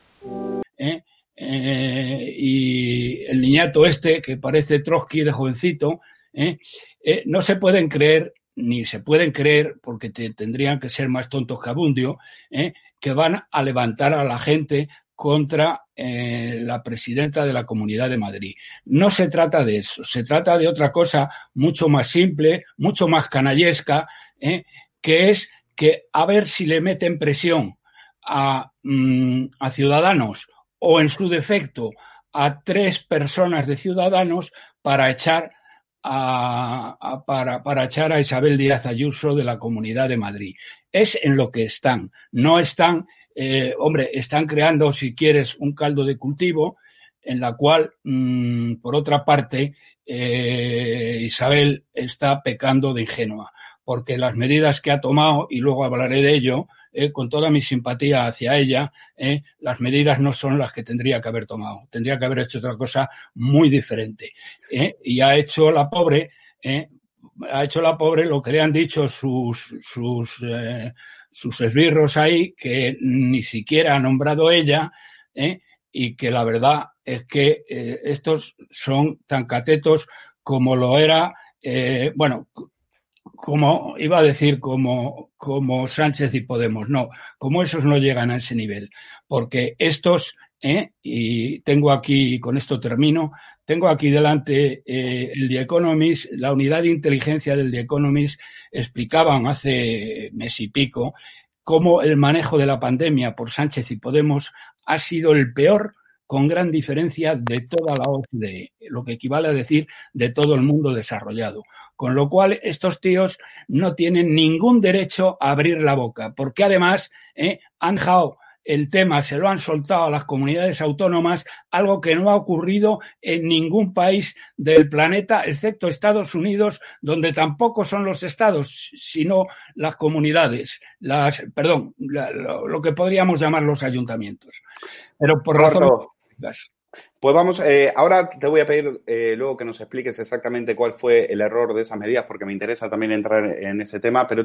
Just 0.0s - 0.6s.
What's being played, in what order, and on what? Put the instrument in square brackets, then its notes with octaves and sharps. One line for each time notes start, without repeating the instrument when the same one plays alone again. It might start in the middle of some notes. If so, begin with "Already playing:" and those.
[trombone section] B1 B2 G3 G4